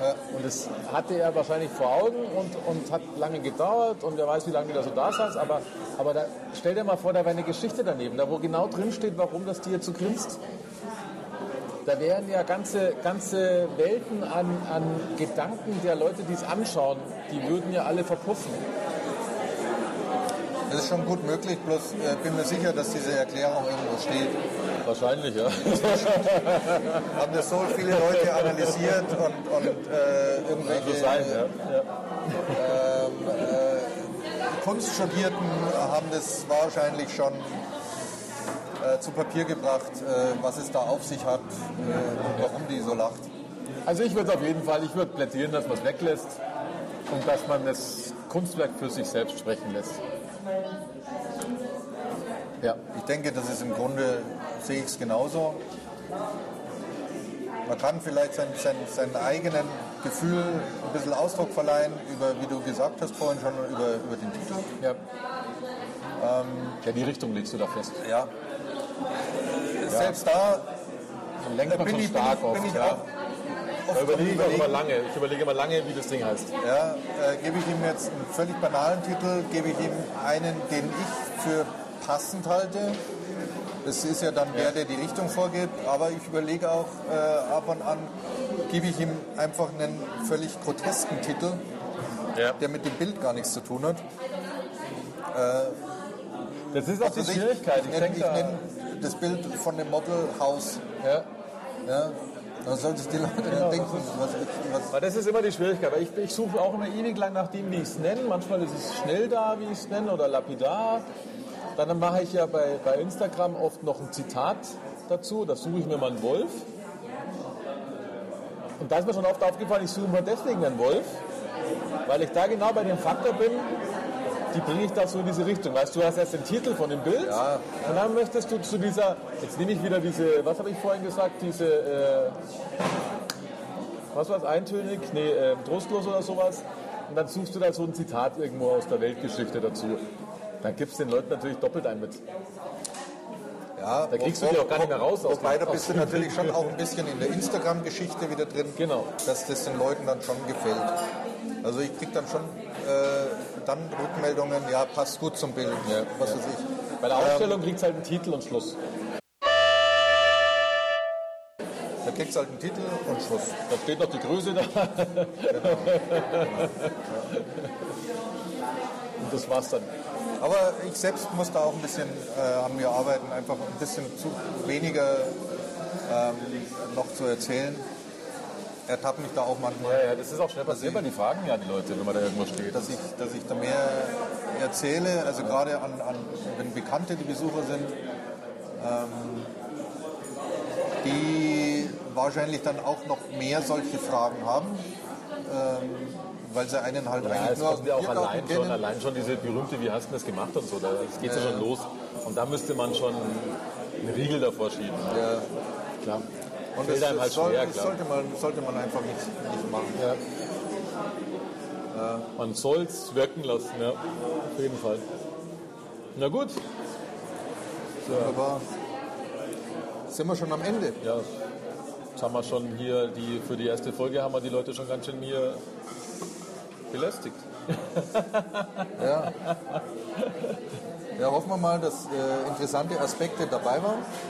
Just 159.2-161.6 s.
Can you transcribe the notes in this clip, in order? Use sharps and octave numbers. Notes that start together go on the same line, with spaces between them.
D5 E5